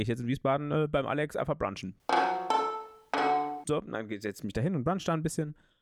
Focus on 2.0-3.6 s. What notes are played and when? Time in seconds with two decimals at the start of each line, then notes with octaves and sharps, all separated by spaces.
2.09 F3 F#3
2.50 A4
3.14 D3 F#4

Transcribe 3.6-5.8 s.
So, dann setze ich mich da hin und brunch da ein bisschen.